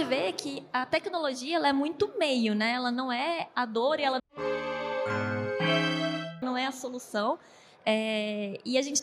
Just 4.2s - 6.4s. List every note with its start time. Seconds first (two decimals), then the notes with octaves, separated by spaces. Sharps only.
4.37 D#2 D4 G#4 C5 C#7
5.06 G#2 B2 C6 F6
5.60 E3 C#4 D#4 E5 G5 G6